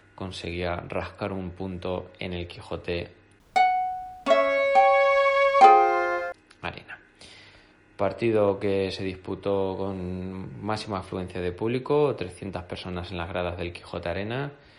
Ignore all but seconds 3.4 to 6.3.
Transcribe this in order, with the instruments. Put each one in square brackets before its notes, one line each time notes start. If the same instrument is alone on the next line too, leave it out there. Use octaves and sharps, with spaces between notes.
[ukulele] F#5
[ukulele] C#4 E5 [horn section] C#5
[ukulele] G5
[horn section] F4 C5 [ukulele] G#4 G5